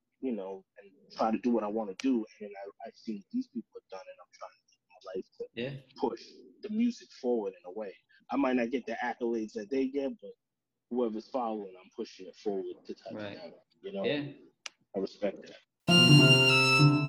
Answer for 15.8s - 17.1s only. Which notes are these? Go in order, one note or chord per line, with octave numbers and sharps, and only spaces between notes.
F3 F6
B2
D3
C3
E6
D3